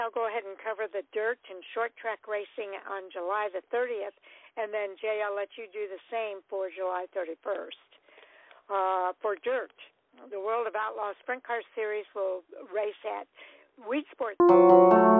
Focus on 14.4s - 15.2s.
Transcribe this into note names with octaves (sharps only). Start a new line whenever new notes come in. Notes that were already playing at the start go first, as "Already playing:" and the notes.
Already playing: F4
F#3
F#3
A3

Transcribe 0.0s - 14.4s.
I'll go ahead and cover the dirt and short track racing on July the 30th, and then Jay, I'll let you do the same for July 31st. Uh, for dirt, the World of Outlaws Sprint Car Series will race at Weedsport